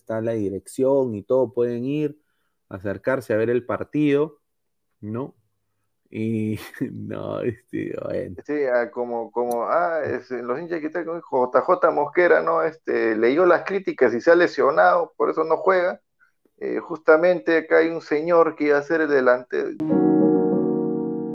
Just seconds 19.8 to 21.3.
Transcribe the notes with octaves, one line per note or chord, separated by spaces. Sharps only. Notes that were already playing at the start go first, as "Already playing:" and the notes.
Already playing: D#3
F#3 A#3 C#4
D#3
F#3 A#3 C#4
D#3
F#3 A#3 C#4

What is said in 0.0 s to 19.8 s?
está la dirección y todo. Pueden ir, acercarse a ver el partido, ¿no? Y no, este, bueno. Sí, ah, como, como, ah, es, los hinchas que están con JJ Mosquera, ¿no? Este, leyó las críticas y se ha lesionado, por eso no juega. Eh, justamente acá hay un señor que iba a ser el delante,